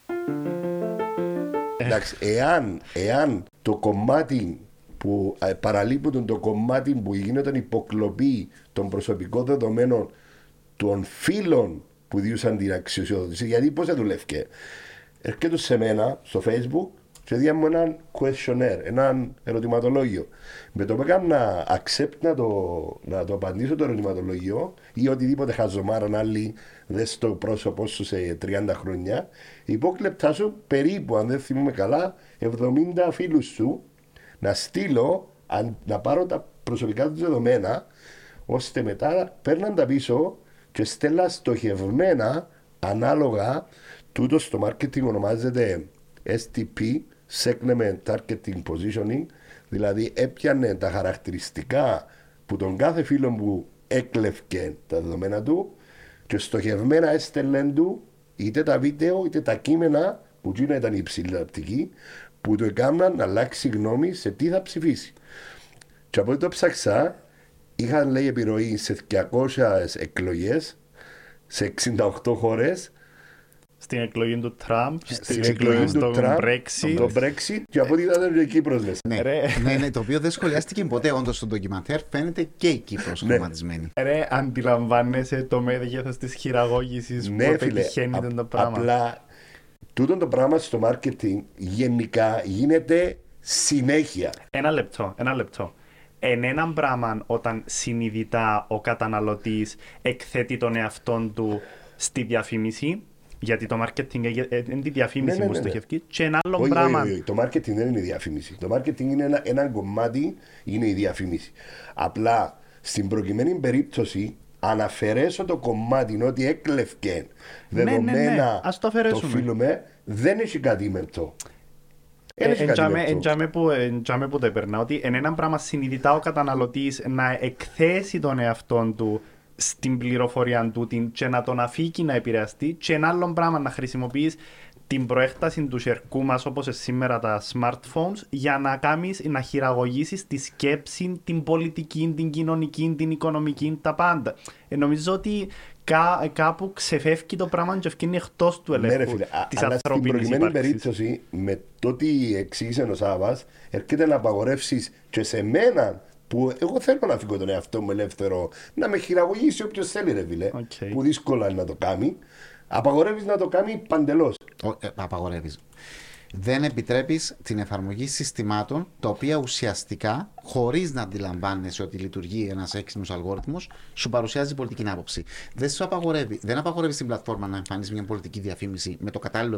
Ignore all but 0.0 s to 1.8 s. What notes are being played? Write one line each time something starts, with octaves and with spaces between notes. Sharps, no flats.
F4
D3
F3
F3
A3
A4
F3
D4
A4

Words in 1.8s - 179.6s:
εντάξει, εάν, εάν το κομμάτι που ε, παραλείπουν το κομμάτι που γίνεται υποκλοπή των προσωπικών δεδομένων των φίλων που διούσαν την αξιοσιοδότηση, γιατί πώς θα δουλεύει. Έρχεται σε μένα στο facebook και διά μου έναν questionnaire, έναν ερωτηματολόγιο. Με το που έκανα accept να το, να το απαντήσω το ερωτηματολόγιο ή οτιδήποτε χαζομάρα άλλη δες το πρόσωπό σου σε 30 χρόνια, υπόκλεπτά σου περίπου, αν δεν θυμούμαι καλά, 70 φίλους σου να στείλω, αν- να πάρω τα προσωπικά τους δεδομένα, ώστε μετά παίρναν τα πίσω και στέλνα στοχευμένα ανάλογα τούτος στο marketing ονομάζεται STP Segment Targeting Positioning δηλαδή έπιανε τα χαρακτηριστικά που τον κάθε φίλο που έκλευκε τα δεδομένα του και στοχευμένα έστελνε του είτε τα βίντεο είτε τα κείμενα που εκείνα ήταν υψηλή ραπτική που το έκαναν να αλλάξει γνώμη σε τι θα ψηφίσει. Και από ό,τι το ψάξα, είχαν λέει επιρροή σε 200 εκλογές, σε 68 χώρες. Στην εκλογή του Τραμπ, στην Στην εκλογή εκλογή του του Τραμπ, Brexit. το Brexit, και από ό,τι ήταν και η Κύπρος μέσα. Ναι, Ρε. ναι, ναι, το οποίο δεν σχολιάστηκε ποτέ όντως στο ντοκιμαντέρ. Φαίνεται και η Κύπρος Ναι. χρωματισμένη. Ρε, αντιλαμβάνεσαι το μέγεθος της χειραγώγησης που Ναι, φίλε, πετυχαίνει απ- το πράγμα. απλά τούτο το πράγμα στο marketing γενικά γίνεται συνέχεια. Ένα λεπτό, ένα λεπτό. Εν έναν πράγμα όταν συνειδητά ο καταναλωτής εκθέτει τον εαυτόν του στη διαφήμιση, γιατί το marketing είναι είναι τη διαφήμιση Ναι, ναι, που ναι, ναι. στοχεύει, και ένα άλλο Όχι, όχι, πράγμα. όχι, όχι. Το marketing δεν είναι η διαφήμιση. Το marketing είναι ένα, ένα κομμάτι, είναι η διαφήμιση. Απλά στην προκειμένη περίπτωση, αν αφαιρέσω το κομμάτι ότι έκλευκε ναι, ναι. δεδομένα Ας το αφαιρέσουμε. φίλο με, δεν έχει κάτι μεπτό. Δεν έχει Ε, κάτι εντιαμε- μεπτό. εντιαμε που, εντιαμε που το έπαιρνα, ότι εν έναν πράγμα συνειδητά ο καταναλωτής να εκθέσει τον εαυτόν του στην πληροφορία του την, και να τον αφήκει να επηρεαστεί και ένα άλλο πράγμα να χρησιμοποιείς την προέκταση του σερκού μας όπως είναι σήμερα τα smartphones για να κάνεις, να χειραγωγήσεις τη σκέψη, την πολιτική, την κοινωνική, την οικονομική, τα πάντα. Ε, νομίζω ότι κά, κάπου ξεφεύγει το πράγμα και ευκαινεί εκτός του Ναι, ελέγχου ρε φίλε, α- της αλλά στην ανθρώπινης προκειμένη ύπαρξης. περίπτωση, με το ότι εξήγησε ο Σάβα, έρχεται να απαγορεύσεις και σε μένα που εγώ θέλω να φήκω τον εαυτό μου ελεύθερο, να με χειραγωγήσει όποιος θέλει, ρε φίλε. Οκ. Που δύσκολα είναι να το κάνει. Απαγορεύεις να το κάνει παντελώς. Ε, Απαγορεύεις. Δεν επιτρέπεις την εφαρμογή συστημάτων τα οποία ουσιαστικά, χωρίς να αντιλαμβάνεσαι ότι λειτουργεί ένας έξυπνος αλγόριθμος, σου παρουσιάζει πολιτική άποψη. Δεν σου απαγορεύει, δεν απαγορεύει στην πλατφόρμα να εμφανίσει μια πολιτική διαφήμιση με το κατάλληλο